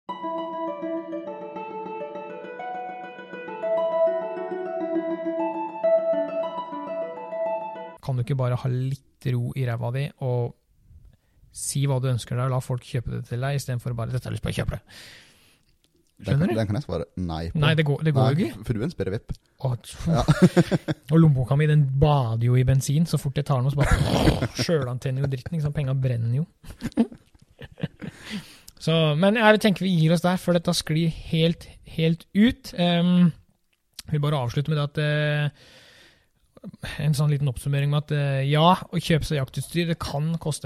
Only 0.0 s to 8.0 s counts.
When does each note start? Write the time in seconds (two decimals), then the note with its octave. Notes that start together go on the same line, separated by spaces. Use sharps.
0.09 B5
0.23 E4
0.38 B5
0.53 E4
0.67 D5
0.82 E4
0.97 D5
1.12 D5
1.27 A4
1.41 A4
1.56 A4
1.71 A4
1.86 A4
2.00 D5
2.15 A4
2.30 B4
2.44 B4
2.59 F#5
2.74 B4
2.89 B4
3.03 B4
3.18 B4
3.33 B4
3.48 A4
3.62 E5
3.77 B5
3.92 E5
4.07 F#4
4.21 A4
4.36 F#4
4.51 F#4
4.65 E5
4.80 E4
4.95 E4
5.10 E4
5.25 E4
5.39 A5
5.54 A5
5.69 A5
5.83 E5
5.98 E5
6.13 D4
6.28 E5
6.43 B5
6.57 B5
6.72 D4
6.87 E5
7.02 B4
7.16 A5
7.32 E5
7.46 A5
7.61 A5
7.75 B4